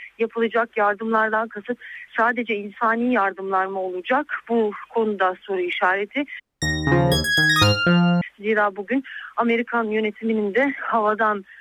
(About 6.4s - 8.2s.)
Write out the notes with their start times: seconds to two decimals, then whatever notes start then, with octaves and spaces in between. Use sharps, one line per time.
6.62 D#2 A#6
6.87 C#3 F3
7.12 D#2 G#6
7.24 G#6
7.37 D#3 G#6
7.49 A#6
7.56 D#6
7.61 G#2 F6
7.86 F3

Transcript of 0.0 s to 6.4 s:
yapılacak yardımlardan kasıt sadece insani yardımlar mı olacak? Bu konuda soru işareti.